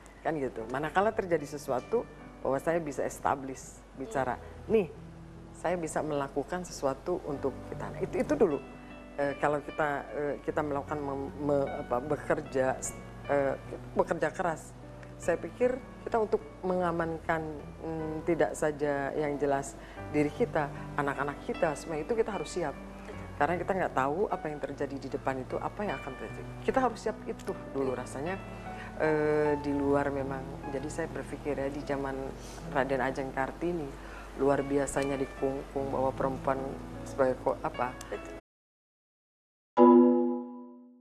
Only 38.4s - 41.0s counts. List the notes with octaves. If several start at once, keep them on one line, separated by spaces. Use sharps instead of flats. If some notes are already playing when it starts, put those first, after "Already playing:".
B3 F4 B4 D5 G#5 B5